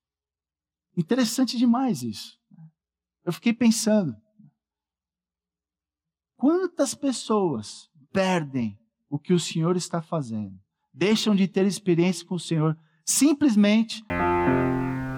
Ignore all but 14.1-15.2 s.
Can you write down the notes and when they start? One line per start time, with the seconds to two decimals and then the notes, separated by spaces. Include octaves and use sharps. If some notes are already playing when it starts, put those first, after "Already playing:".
Already playing: F2
14.19 F3
14.47 C3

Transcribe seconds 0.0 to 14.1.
Interessante demais isso. Eu fiquei pensando, quantas pessoas perdem o que o Senhor está fazendo, deixam de ter experiência com o Senhor simplesmente